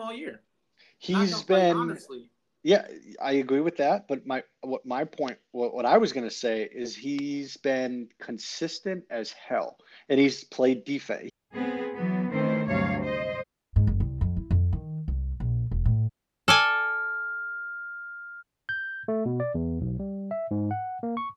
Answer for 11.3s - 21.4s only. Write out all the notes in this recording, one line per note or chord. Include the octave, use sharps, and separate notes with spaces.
B3 C4 G#4
E3 F#3 B3
D#3 E3 A3 C4 C#4 C5
D2 G2 C3 F#3 C#5 F5
C5 D#5
G#2
F#1
C2
F2
E4
F2
D#3
C2
A#1
E1
A2
A4 D5 G#5 F6
G6
A3
B2
D5
E2
B1
G3
E5
G#2
F#5
A#3
C#6